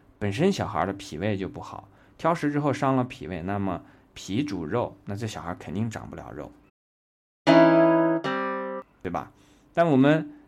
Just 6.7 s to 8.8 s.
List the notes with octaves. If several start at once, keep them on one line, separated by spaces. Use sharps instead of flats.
E3 C#4 D#4 E4
G3 C4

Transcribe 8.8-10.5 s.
对吧？但我们。